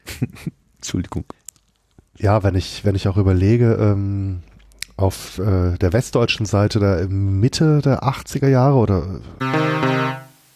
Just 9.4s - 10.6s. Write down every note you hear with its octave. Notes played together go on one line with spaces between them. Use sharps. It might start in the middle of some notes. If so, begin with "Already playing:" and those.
Already playing: C3
D#3
C3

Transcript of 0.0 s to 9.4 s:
Entschuldigung. Ja, wenn ich, wenn ich auch überlege, ähm, auf äh, der westdeutschen Seite der Mitte der 80er Jahre oder